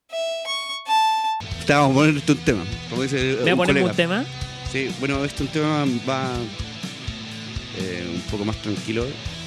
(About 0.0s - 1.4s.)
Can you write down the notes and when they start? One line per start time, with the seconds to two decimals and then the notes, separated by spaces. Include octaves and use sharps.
0.12 E5
0.47 C#6
0.87 A5